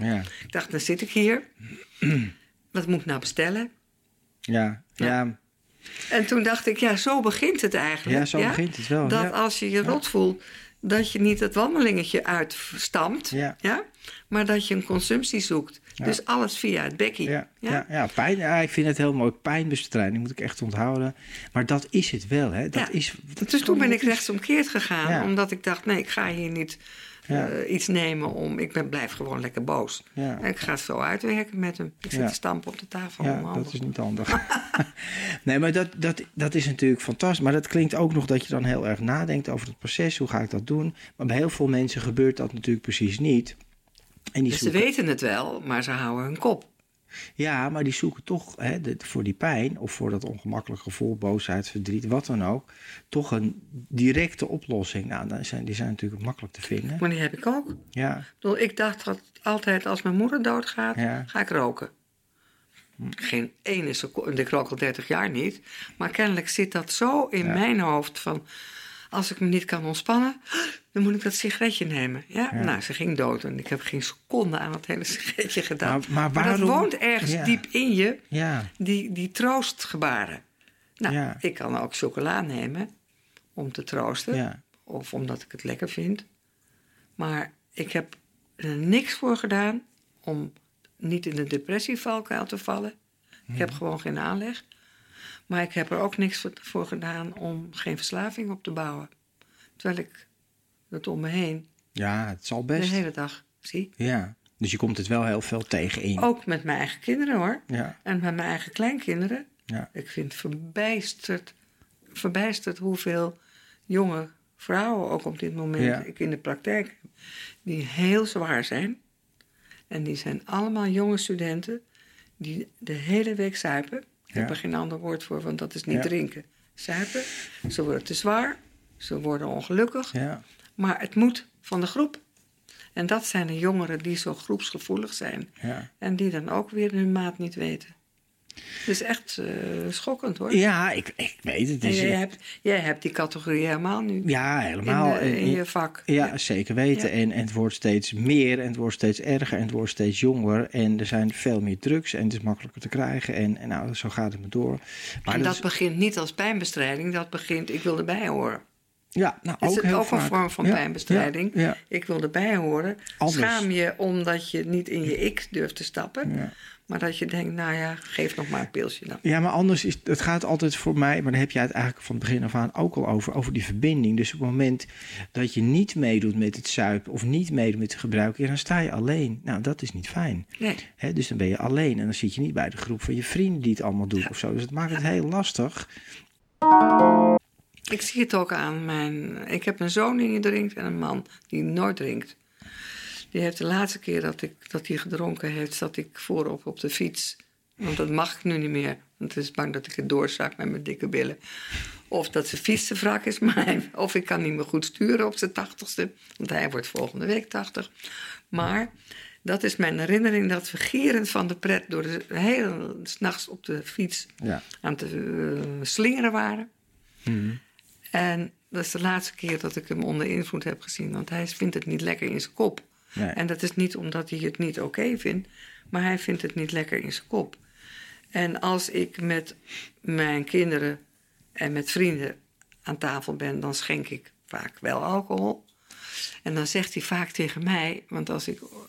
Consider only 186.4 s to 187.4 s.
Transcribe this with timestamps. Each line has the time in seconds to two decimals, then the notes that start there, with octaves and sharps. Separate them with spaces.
186.62 D#4
186.71 F#4
186.80 A3
186.90 F#4
186.99 F3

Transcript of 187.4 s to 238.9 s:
Ik zie het ook aan mijn... Ik heb een zoon die niet drinkt en een man die nooit drinkt. Die heeft de laatste keer dat, ik, dat hij gedronken heeft, zat ik voorop op de fiets. Want dat mag ik nu niet meer. Want het is bang dat ik het doorzak met mijn dikke billen. Of dat zijn fiets te wrak is, maar hij- of ik kan niet meer goed sturen op zijn tachtigste. Want hij wordt volgende week tachtig. Maar dat is mijn herinnering dat we gierend van de pret... door de hele s'nachts op de fiets Ja. aan het eh, slingeren waren. En dat is de laatste keer dat ik hem onder invloed heb gezien. Want hij vindt het niet lekker in zijn kop. Nee. En dat is niet omdat hij het niet oké vindt, maar hij vindt het niet lekker in zijn kop. En als ik met mijn kinderen en met vrienden aan tafel ben, dan schenk ik vaak wel alcohol. En dan zegt hij vaak tegen mij, want als ik